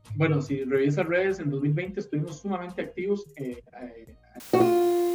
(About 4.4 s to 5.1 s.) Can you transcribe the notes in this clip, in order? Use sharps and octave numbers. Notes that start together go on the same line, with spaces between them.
F#4
F4